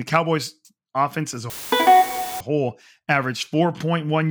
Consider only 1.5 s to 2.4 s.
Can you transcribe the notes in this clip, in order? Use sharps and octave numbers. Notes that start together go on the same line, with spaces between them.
B4
E4
F#4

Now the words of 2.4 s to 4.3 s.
whole averaged 4.1